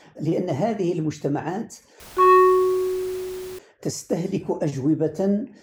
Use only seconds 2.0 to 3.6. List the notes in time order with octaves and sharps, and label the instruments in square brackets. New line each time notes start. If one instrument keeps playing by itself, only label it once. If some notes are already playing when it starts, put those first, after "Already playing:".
[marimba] F#4 C#6